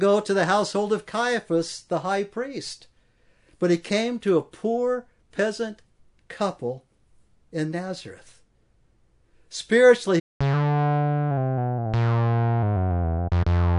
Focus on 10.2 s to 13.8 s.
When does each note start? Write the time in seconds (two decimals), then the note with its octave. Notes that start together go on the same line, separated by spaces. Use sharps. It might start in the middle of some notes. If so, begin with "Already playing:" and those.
10.41 C#3
10.53 D3
11.31 C#3
11.37 C3
11.57 B2
11.78 A#2
11.85 A2
11.94 A#2
12.62 G#2
12.76 F#2
12.90 F2
13.04 E2
13.18 F2
13.32 F2
13.46 F2